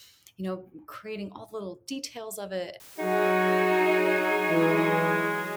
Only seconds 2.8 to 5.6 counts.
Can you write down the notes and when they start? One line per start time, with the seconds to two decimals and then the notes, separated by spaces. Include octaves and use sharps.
2.99 F#3 D#4 F#4 G#4
4.48 E3 G#3